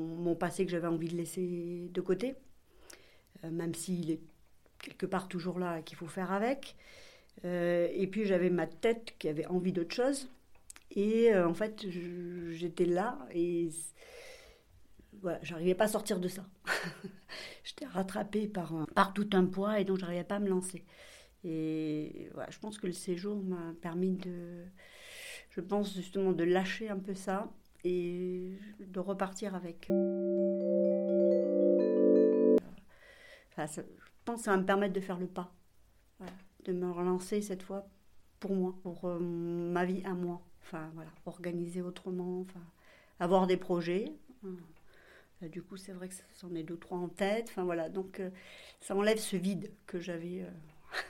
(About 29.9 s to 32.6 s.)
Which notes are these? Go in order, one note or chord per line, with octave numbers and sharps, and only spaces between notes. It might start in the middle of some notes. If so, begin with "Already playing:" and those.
Already playing: G3 F4 D5
G3
G3
G3 D5
G3
C5
G3
D5
G3
F4 D5
C5
F4
B4
D4 C5
F4
B3 A4
D4
B3 A4
B3